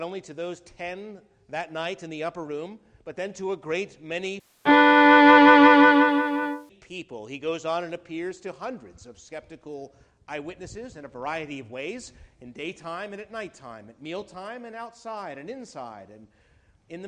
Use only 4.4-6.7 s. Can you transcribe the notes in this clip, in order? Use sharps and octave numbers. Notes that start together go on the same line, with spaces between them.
D4 B4